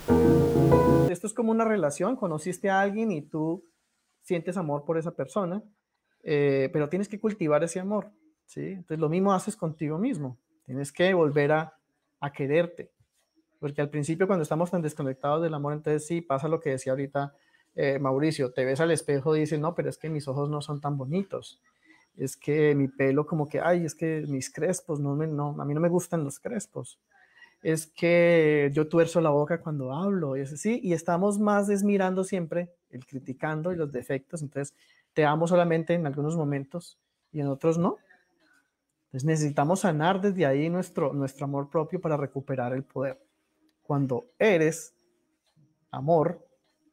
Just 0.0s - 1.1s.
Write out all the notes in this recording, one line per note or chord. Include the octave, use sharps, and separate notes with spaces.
E2 A#4
C#3 E3
E2
C#3 E3
E2 B4
C#3 E3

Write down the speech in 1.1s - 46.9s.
esto es como una relación, conociste a alguien y tú sientes amor por esa persona eh, pero tienes que cultivar ese amor, ¿sí? Entonces lo mismo haces contigo mismo, tienes que volver a, a quererte, porque al principio cuando estamos tan desconectados del amor, entonces sí pasa lo que decía ahorita eh, Mauricio, te ves al espejo y dices, no, pero es que mis ojos no son tan bonitos, es que mi pelo como que, ay, es que mis crespos, no, no, a mí no me gustan los crespos, es que yo tuerzo la boca cuando hablo, y es así, y estamos más desmirando siempre el criticando y los defectos, entonces te amo solamente en algunos momentos y en otros no. Entonces necesitamos sanar desde ahí nuestro, nuestro amor propio para recuperar el poder. Cuando eres amor,